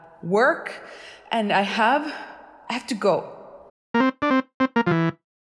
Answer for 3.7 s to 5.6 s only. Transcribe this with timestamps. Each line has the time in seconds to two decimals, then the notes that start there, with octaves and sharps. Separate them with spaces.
3.94 A#3
4.00 C4
4.22 D4
4.31 C4
4.60 C4
4.76 A#3
4.87 F3
4.91 E3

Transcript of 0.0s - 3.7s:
work and I have, I have to go.